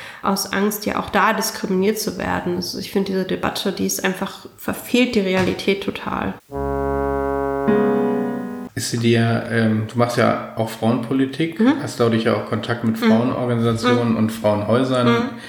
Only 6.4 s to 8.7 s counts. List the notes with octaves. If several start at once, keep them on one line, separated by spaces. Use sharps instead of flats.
C#2 C#3
G3 G#3 B3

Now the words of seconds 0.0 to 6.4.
aus Angst, ja auch da diskriminiert zu werden. Also ich finde diese Debatte, die ist einfach, verfehlt die Realität total.